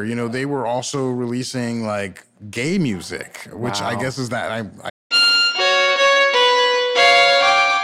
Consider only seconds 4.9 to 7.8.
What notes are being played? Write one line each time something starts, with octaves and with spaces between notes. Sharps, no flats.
F6
F#4 C#5
C#5
B4
C#5 F5
G5 D6